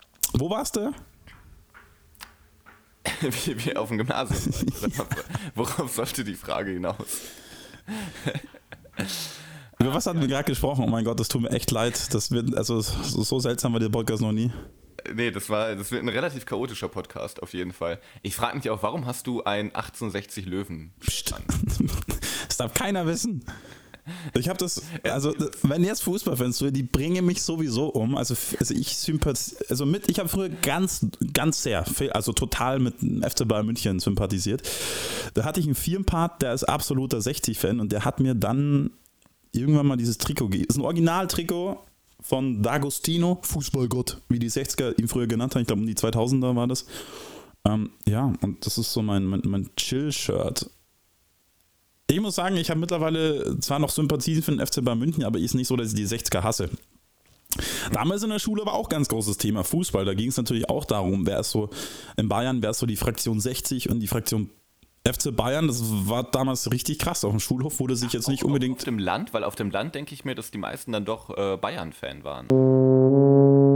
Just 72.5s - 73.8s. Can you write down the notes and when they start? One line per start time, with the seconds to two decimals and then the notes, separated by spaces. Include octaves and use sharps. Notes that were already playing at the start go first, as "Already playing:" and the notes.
Already playing: C3
73.10 C#3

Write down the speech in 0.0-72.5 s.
wo warst du? Wie, wie auf dem Gymnasium. Worauf sollte die Frage hinaus? Über was hatten wir gerade gesprochen? Oh mein Gott, das tut mir echt leid. Das wird, also so, so seltsam war der Podcast noch nie. Nee, das war, das wird ein relativ chaotischer Podcast auf jeden Fall. Ich frage mich auch, warum hast du ein 1860 Löwen? Das darf keiner wissen. Ich habe das, also wenn jetzt Fußballfans die bringen mich sowieso um. Also, also ich sympathisiere, also mit, ich habe früher ganz, ganz sehr, also total mit dem FC Bayern München sympathisiert. Da hatte ich einen Firmenpart, der ist absoluter 60-Fan und der hat mir dann irgendwann mal dieses Trikot gegeben. Das ist ein Originaltrikot von D'Agostino, Fußballgott, wie die 60er ihn früher genannt haben. Ich glaube, um die 2000er war das. Ähm, ja, und das ist so mein, mein, mein Chill-Shirt. Ich muss sagen, ich habe mittlerweile zwar noch Sympathien für den FC Bayern München, aber ist nicht so, dass ich die 60er hasse. Damals in der Schule war auch ganz großes Thema Fußball. Da ging es natürlich auch darum, wer ist so in Bayern, wer ist so die Fraktion 60 und die Fraktion FC Bayern, das war damals richtig krass. Auf dem Schulhof wurde sich jetzt nicht unbedingt. Auf dem Land, weil auf dem Land denke ich mir, dass die meisten dann doch äh, Bayern-Fan waren.